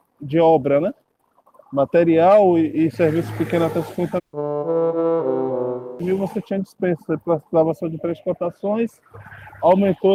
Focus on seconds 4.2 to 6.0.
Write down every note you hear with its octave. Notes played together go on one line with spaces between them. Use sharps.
D3
E3
E3
C3
B2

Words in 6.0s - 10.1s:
mil você tinha dispensa, você precisava só de três cotações, aumentou